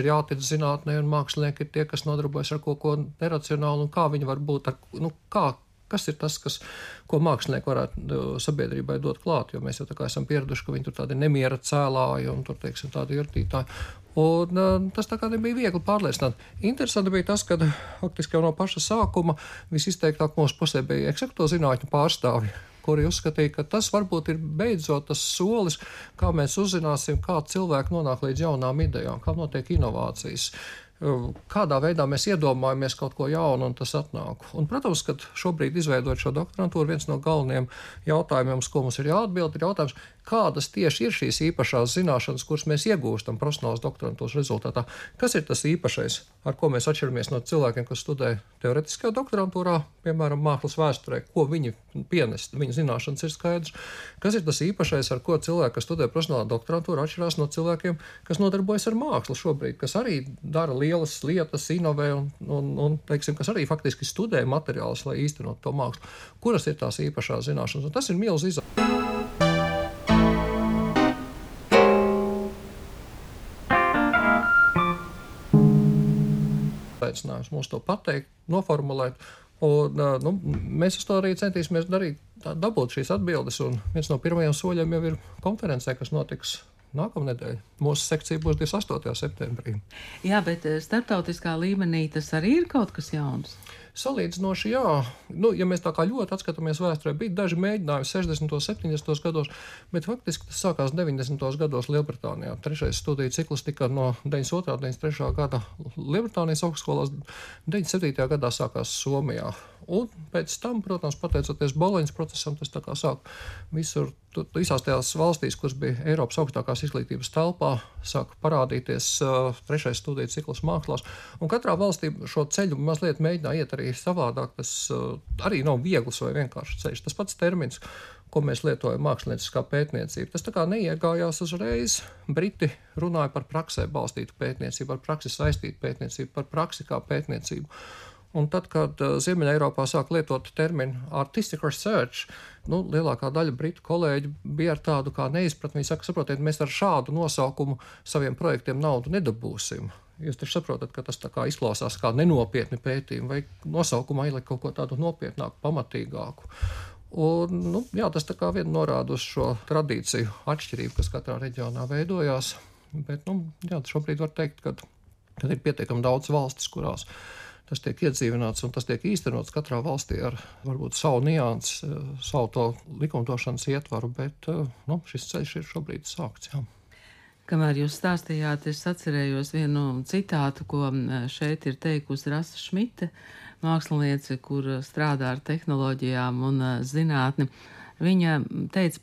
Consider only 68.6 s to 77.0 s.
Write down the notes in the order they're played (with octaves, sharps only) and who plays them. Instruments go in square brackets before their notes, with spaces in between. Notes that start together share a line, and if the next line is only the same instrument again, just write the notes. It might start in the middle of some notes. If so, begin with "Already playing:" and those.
[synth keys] A3 B3 G#4 E6
E2 E3 D5 G5
A1 E3 A3 D#5 B5 C#6
B2 C4 D#4 G4 F#5
[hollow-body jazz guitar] G#3 F#4 G4 A#4 C5 C#5
[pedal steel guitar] C4 F4 G4
A#3 D4
G#3 A#3 E4 F5
F6
F3 D6
[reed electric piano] D3 D#3 G#3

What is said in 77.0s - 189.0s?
izaicinājums mums to pateikt, noformulēt. Un, nu, mēs to arī centīsimies darīt, dabūt šīs atbildes. Un viens no pirmajiem soļiem jau ir konferencē, kas notiks nākamnedēļ. Mūsu sekcija būs 28. septembrī. Jā, bet starptautiskā līmenī tas arī ir kaut kas jauns. Salīdzinoši, jā, nu, ja mēs tā kā ļoti atskatāmies vēsturē, bija daži mēģinājumi 60. un 70. gados, bet faktiski tas sākās 90. gados Lielbritānijā. Trešais studiju cikls tika no 92. un 93. gada Lielbritānijas augstskolās, 97. gadā sākās Somijā. Un pēc tam, protams, pateicoties Boloņas procesam, tas tā kā sāk visur visās tajās valstīs, kuras bija Eiropas augstākās izglītības telpā, sāka parādīties uh, trešais studiju cikls mākslās. Un katrā valstī šo ceļu mazliet mēģināja iet arī savādāk. Tas uh, arī nav viegls vai vienkāršs ceļš. Tas pats termins, ko mēs lietojam mākslinieckā pētniecība, tas tā kā neiegājās uzreiz. Briti runāja par praksē balstītu pētniecību, par praksi saistītu pētniecību, par praksi kā pētniecību. Un tad, kad uh, Ziemeļā sāk lietot terminu artistic research, nu, lielākā daļa britu kolēģi bija ar tādu kā neizpratni. Viņi saka, saprotiet, mēs ar šādu nosaukumu saviem projektiem naudu nedabūsim. Jūs taču saprotat, ka tas izklausās kā nenopietni pētījumi, vai nosaukumā ielikt kaut ko tādu nopietnāku, pamatīgāku. Un, nu, jā, tas tā kā vien norāda uz šo tradīciju atšķirību, kas katrā reģionā veidojās. Bet nu, jā, šobrīd var teikt, ka, ka ir pietiekami daudz valstis, kurās tas tiek iedzīvināts un tas tiek īstenots katrā valstī ar varbūt savu niansu, eh, savu to likumdošanas ietvaru, bet eh, nu, šis ceļš ir šobrīd sākts. Jā. Kamēr jūs stāstījāt, es atcerējos vienu citātu, ko šeit ir teikusi Rasa Šmita, māksliniece, kur strādā ar tehnoloģijām un zinātni. Viņa teica